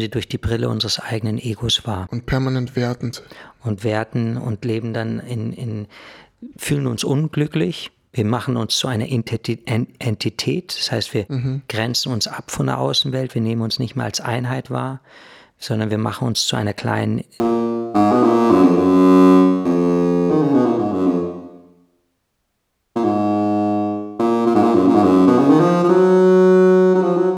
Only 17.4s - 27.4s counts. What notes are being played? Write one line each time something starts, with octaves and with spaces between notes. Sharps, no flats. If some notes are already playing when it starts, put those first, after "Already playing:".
Already playing: A#2
G#2
B2
A#2
F#2
F2
F#2
F2
D#3
C#3
B2
A#2
G#2
F#2
F2
A#2
G#2
A#2
A#2
G#2
A#2
F#2
A#2
G#2
F#2
B2
C#3
D#3
F3
F3
F#3
F#3
F3
F#3